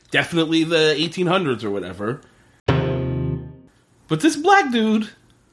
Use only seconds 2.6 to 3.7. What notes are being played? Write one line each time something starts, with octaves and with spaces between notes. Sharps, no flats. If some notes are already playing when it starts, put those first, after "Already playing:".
D#2 C3 D#3 F3